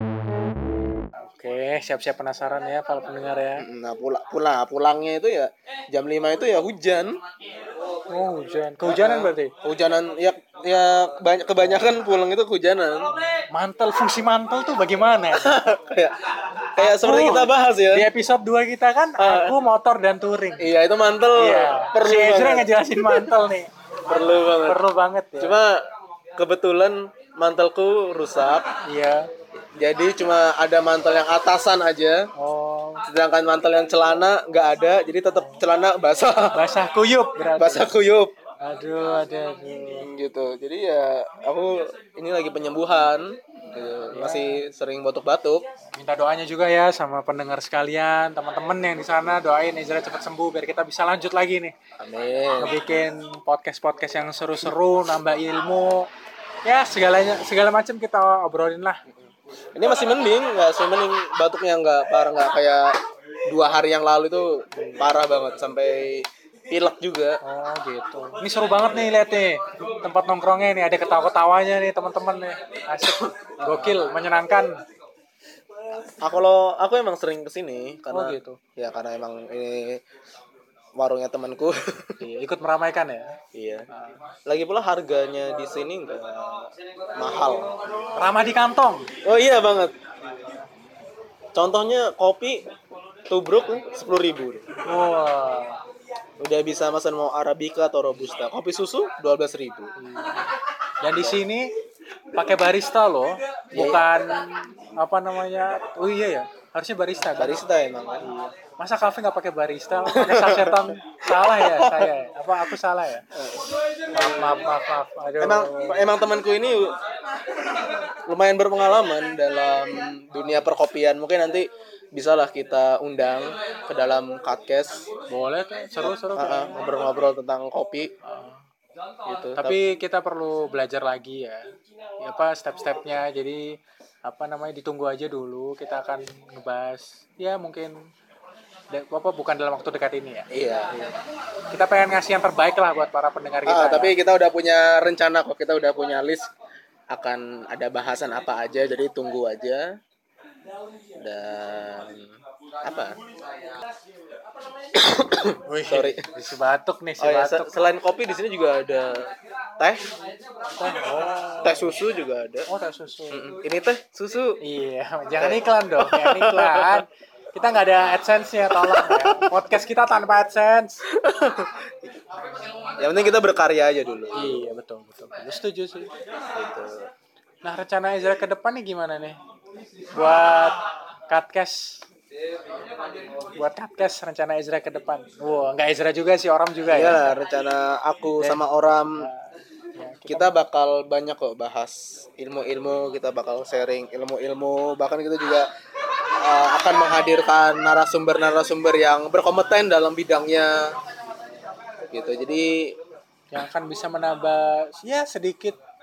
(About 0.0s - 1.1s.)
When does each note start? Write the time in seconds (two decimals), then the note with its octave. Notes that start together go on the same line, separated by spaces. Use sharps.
0.01 A2
0.23 G#3
0.56 C#2 A2
0.95 G#1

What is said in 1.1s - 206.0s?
Oke, siap-siap penasaran ya para pendengar ya. Nah, pula, pula pulangnya itu ya jam 5 itu ya hujan. Oh hujan, kehujanan berarti. Hujanan ya ya banyak kebanyakan pulang itu kehujanan. Mantel, fungsi mantel tuh bagaimana? kayak kayak seperti Aku- kita bahas ya. Di episode 2 kita kan aku motor dan touring. Iya, itu mantel Iya, perlu si Ezra ngejelasin mantel nih. Perlu banget. Perlu banget ya. Cuma kebetulan mantelku rusak. Iya. Jadi cuma ada mantel yang atasan aja. Oh, Sedangkan mantel yang celana nggak ada, jadi tetap celana basah. basah kuyup berarti. basah kuyup Aduh, aduh, aduh. gitu. Jadi ya aku ini lagi penyembuhan. Gitu. Masih sering batuk-batuk. Minta doanya juga ya sama pendengar sekalian, teman-teman yang di sana doain Ezra cepat sembuh biar kita bisa lanjut lagi nih. Amin. Ngebikin podcast-podcast yang seru-seru, nambah ilmu. Ya, segalanya segala macam kita obrolin lah. Ini masih mending, nggak sih mending batuknya nggak parah nggak kayak dua hari yang lalu itu parah banget sampai pilek juga. Oh gitu. Ini seru banget nih lihat nih tempat nongkrongnya nih ada ketawa-ketawanya nih teman-teman nih. Asik, gokil, menyenangkan. Aku lo aku emang sering ke sini karena Oh, gitu. ya karena emang ini warungnya temanku. Iya, ikut meramaikan ya. iya. Lagi pula harganya di sini nggak mahal. Ramah di kantong. Oh iya banget. Contohnya kopi tubruk sepuluh ribu. Wah. Udah bisa pesan mau arabica atau robusta. Kopi susu dua belas ribu. Dan di sini pakai barista loh, bukan apa namanya? Oh iya ya, harusnya barista. kan? Barista emang kan. Masa kafe nggak pakai barista? Pakai sasetan? salah ya saya? Apa aku salah ya? Maaf maaf maaf maaf. Aduh. Emang emang temanku ini lumayan berpengalaman dalam dunia perkopian. Mungkin nanti bisalah kita undang ke dalam podcast boleh tuh seru seru. Ah, ah, ngobrol-ngobrol tentang kopi gitu. Tapi kita perlu belajar lagi ya. Ya apa step-stepnya. Jadi apa namanya ditunggu aja dulu. Kita akan ngebahas ya mungkin apa bukan dalam waktu dekat ini ya. iya. Kita pengen ngasih yang terbaik lah buat para pendengar kita. Ah, ya. tapi kita udah punya rencana kok. Kita udah punya list akan ada bahasan apa aja. Jadi tunggu aja. Dan apa? Wih, sorry. Si batuk nih, si Oh ya, batuk. se- selain kopi di sini juga ada teh, Oh, teh susu juga ada. oh teh susu. Mm-mm. Ini teh susu. Iya, jangan iklan dong, jangan iklan. Kita nggak ada AdSense-nya, tolong ya. Podcast kita tanpa AdSense. Yang penting kita berkarya aja dulu. Iya, betul, betul. Gue setuju sih. Gitu. Nah, rencana Ezra ke depan nih gimana nih? Buat Katcast. Buat Katcast rencana Ezra ke depan. Wah, nggak Ezra juga sih, orang juga Ya ya. lah, rencana aku sama Oram kita bakal banyak kok bahas ilmu-ilmu, kita bakal sharing ilmu-ilmu, bahkan kita juga uh, akan menghadirkan narasumber-narasumber yang berkompeten dalam bidangnya. Gitu. Jadi yang akan bisa menambah ya sedikit